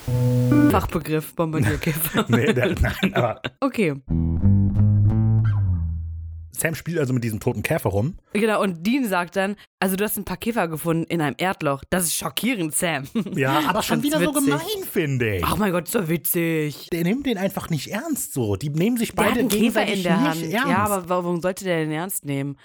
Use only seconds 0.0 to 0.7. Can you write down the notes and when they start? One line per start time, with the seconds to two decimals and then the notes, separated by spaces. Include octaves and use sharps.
0.08 B2
0.52 D4